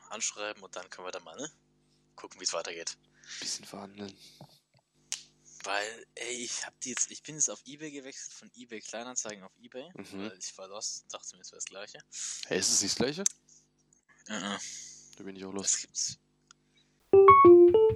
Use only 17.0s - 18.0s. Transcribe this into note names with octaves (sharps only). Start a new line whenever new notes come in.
G4
C#6
F4
A4